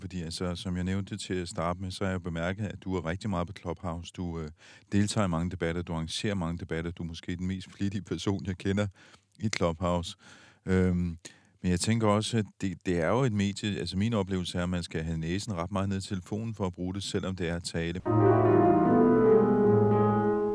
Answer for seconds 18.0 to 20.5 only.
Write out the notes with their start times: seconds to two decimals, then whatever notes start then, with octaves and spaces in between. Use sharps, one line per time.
18.06 A2 D#4 F4
18.20 G4
18.26 E4 F#4
18.45 E3 G3 D#4 F4
18.65 D#4 F4
18.85 B2 A3 B3
19.16 A3
19.25 G3 G#3
19.64 A2 G#3
19.91 G#3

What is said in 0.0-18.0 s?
Fordi altså, som jeg nævnte til at starte med, så har jeg bemærket, at du er rigtig meget på Clubhouse. Du øh, deltager i mange debatter, du arrangerer mange debatter. Du er måske den mest flittige person, jeg kender i Clubhouse. Øhm, men jeg tænker også, at det, det er jo et medie, altså min oplevelse er, at man skal have næsen ret meget ned i telefonen for at bruge det, selvom det er tale.